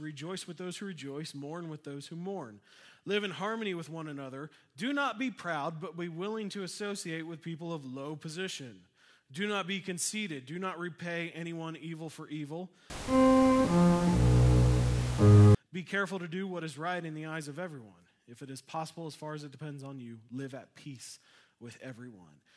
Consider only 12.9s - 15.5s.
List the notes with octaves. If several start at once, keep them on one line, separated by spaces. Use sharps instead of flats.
C4
F3
B1
G#2